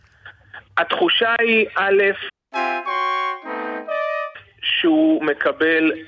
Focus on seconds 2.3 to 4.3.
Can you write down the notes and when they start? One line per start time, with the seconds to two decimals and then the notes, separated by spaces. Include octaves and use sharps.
2.54 C4 F4 G4 E5 G#5
2.87 F#4 C#5 G5 C6 C#6
3.45 A3 B3 C4 D#4
3.88 D5 D#5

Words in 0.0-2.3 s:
התחושה היא, א',